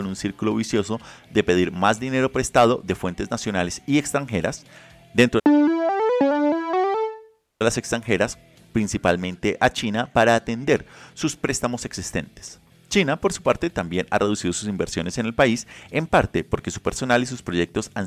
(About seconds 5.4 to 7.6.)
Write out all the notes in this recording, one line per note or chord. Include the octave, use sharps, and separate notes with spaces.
D4
E4
G4
A4
B4
C#4
D4
E4
F#4
G4
A4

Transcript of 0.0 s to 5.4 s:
en un círculo vicioso de pedir más dinero prestado de fuentes nacionales y extranjeras, dentro